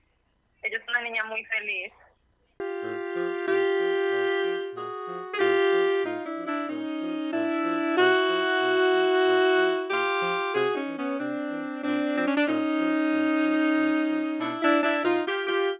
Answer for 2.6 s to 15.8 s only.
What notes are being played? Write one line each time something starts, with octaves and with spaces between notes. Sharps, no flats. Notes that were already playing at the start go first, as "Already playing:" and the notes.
Already playing: F4 G4
A2
F3
A2 F4 G4
F3
A#2
F3
A#2 F#4 G#4
F3
G#4
A2 F4 G4
F3
A2 D#4 F4
D4 E4
F3
D4 E4
A#2 C#4 D#4
F3
A#2 D4 E4
F3
C3 E4 F#4
F3
C3
F3
A#2
F3
A#2 F4 G4
F3
C3 F#4 G#4
C#4 D#4
E3
B3 C#4
C3 C4 D4
E3
A#2 C4 D4
F3 C4
C#4
D4
A#2 C#4 D#4
F3
A#2
F3
A#2
F3
B2 D4 E4
D4 E4
D4 E4
B2 D#4 F4
F4 G4
F4 G4